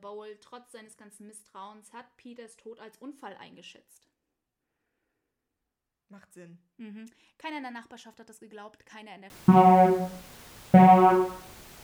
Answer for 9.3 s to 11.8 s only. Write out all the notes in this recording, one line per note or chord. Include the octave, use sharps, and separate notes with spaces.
F#3
F#3